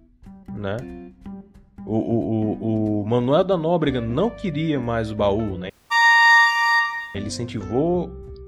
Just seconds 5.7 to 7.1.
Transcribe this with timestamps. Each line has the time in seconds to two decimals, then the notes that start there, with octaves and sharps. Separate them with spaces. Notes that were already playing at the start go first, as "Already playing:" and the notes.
5.91 A#5 D6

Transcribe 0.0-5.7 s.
né? O, o, o, Manuel da Nóbrega não queria mais o baú, né?